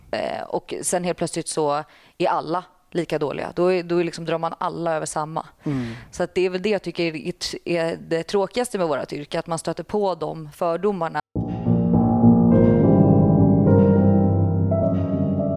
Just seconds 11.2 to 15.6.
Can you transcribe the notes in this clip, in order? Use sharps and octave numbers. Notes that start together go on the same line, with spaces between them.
A#1
A#2 F3 A#3
A#1
A#2 F3 A#3
G#1 A#4 C5
F#2 C#3 E3 G3
G#1
F#2 C#3 E3 G3
G2 A#4 C5
E3 G3 C4
G2
E3 G3 C4
E5
F#2 C#5 D#5
D3 G3 C4
D5 E5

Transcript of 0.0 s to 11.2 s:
eh, och sen helt plötsligt så är alla lika dåliga. Då, är, då liksom drar man alla över samma. Mm. Så att det är väl det jag tycker är, är det tråkigaste med vårt yrke, att man stöter på de fördomarna.